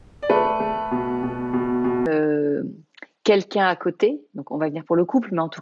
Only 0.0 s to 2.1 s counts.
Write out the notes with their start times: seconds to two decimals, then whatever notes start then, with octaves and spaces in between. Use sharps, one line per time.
0.23 D5
0.30 A3 B4
0.60 A3
0.91 B2
1.23 B2
1.53 B2
1.84 B2